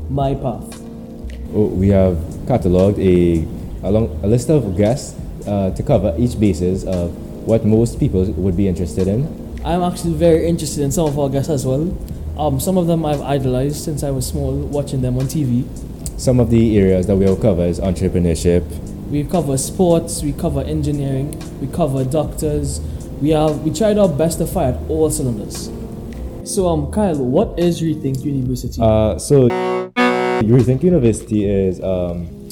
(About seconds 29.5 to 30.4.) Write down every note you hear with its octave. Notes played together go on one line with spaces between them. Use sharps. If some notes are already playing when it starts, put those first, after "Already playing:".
Already playing: B2 F#3
B2 F#3 B3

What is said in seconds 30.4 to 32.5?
Rethink University is um,